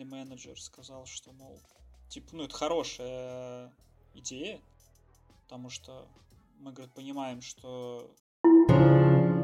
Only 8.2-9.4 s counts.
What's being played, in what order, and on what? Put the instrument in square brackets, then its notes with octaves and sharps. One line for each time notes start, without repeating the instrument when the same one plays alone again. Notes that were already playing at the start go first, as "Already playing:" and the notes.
[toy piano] E4
[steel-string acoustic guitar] C#3 F3 D4